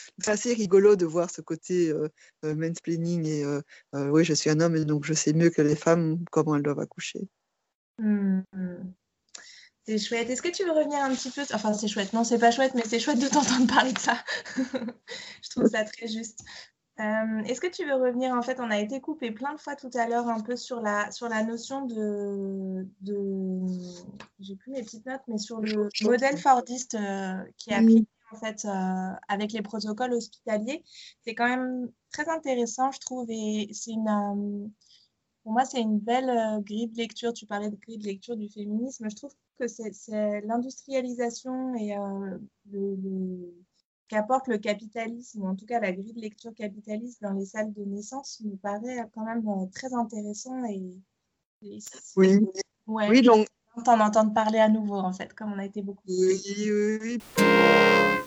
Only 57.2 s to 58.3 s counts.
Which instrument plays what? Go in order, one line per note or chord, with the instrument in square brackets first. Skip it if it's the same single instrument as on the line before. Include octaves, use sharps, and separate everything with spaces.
[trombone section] C#2 [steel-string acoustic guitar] F3 G#3 D4 [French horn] A#4 [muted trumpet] C5